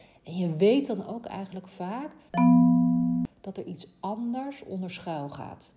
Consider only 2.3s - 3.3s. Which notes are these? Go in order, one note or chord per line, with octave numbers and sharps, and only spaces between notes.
F3 B3